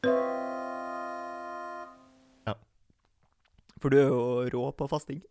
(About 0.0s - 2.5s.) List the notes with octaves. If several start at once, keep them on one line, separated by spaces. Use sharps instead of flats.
C4 F4 B4 C#5 D#5 E5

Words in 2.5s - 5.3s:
Ja. For du er jo rå på fasting.